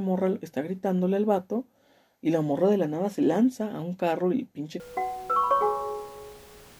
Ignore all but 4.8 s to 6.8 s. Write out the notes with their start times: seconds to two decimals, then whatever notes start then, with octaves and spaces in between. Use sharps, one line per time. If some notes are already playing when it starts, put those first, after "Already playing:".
Already playing: B4
4.97 F#4 F#5
5.30 B4 E6
5.36 C#6
5.43 B5
5.51 C#5 C#6
5.61 F#4 G#4 G#5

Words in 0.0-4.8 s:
morra está gritándole al vato. Y la morra de la nada se lanza a un carro y el pinche